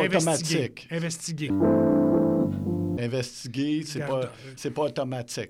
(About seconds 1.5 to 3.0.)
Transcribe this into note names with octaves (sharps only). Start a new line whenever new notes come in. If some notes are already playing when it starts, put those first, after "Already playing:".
Already playing: G2
E3 A3 C4
G2
E3 A3 C4
G1
G2 D3 F3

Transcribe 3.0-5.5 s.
Investiguer, c'est pas, euh, c'est pas automatique.